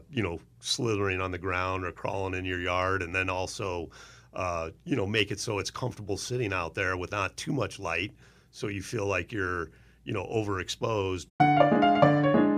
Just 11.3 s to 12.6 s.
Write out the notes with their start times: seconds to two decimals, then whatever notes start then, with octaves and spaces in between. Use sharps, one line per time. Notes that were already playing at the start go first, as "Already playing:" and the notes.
11.40 D3 F#5
11.56 F5
11.60 D5
11.71 G#3 D4
11.82 F5
11.95 F5
12.02 D3 D5
12.24 C#5
12.34 G#3 D4